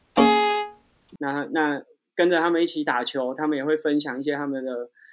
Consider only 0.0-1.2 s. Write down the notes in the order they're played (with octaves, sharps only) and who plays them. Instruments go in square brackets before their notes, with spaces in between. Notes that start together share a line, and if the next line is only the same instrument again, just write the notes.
[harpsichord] A#3 C#4 [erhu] G#4